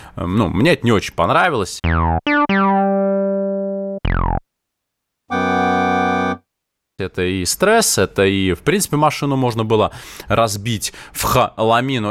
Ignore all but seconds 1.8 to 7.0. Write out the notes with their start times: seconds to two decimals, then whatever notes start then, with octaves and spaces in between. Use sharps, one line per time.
1.84 E2
2.27 D4
2.49 G3
4.05 F1
5.31 F#2 B3 F#5 G5 D6